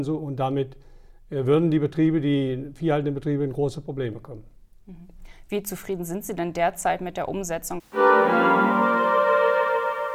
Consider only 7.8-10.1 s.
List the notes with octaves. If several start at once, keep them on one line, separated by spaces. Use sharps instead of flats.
A3 D4 G4 A#4 B4 D5
F3 G3 A#3 C#4 F5 B5
A#4 C5 D5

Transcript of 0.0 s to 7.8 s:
So, und damit äh, würden die Betriebe, die viehhaltenden Betriebe, in große Probleme kommen. Mhm. Wie zufrieden sind Sie denn derzeit mit der Umsetzung?